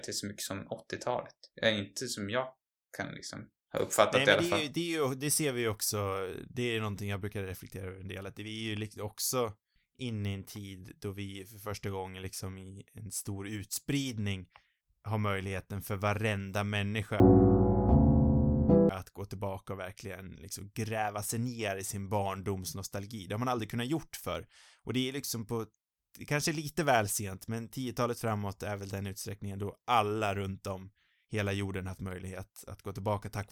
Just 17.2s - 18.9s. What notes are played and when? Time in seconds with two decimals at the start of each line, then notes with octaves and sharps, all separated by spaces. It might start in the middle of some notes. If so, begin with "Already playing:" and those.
Already playing: A1 G2 F#3 C#4 F#4
17.87 E1 D2 C#3
18.69 E3 G3 B3 E4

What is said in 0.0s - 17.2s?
till så mycket som 80-talet. Ja, inte som jag kan liksom ha uppfattat Nej, det i alla fall. ju, det, är ju, det ser vi ju också, det är någonting jag brukar reflektera över en del, att vi är ju också inne i en tid då vi för första gången liksom i en stor utspridning har möjligheten för varenda människa